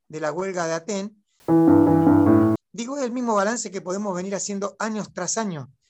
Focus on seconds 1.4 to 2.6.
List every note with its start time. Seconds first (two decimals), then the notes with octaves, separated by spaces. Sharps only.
1.48 E3
1.67 G2
1.87 E3
2.07 G2
2.26 A2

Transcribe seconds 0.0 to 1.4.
de la huelga de Aten,